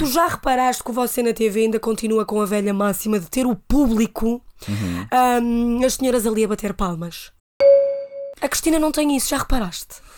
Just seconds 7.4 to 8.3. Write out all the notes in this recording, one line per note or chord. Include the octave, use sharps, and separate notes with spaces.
C#5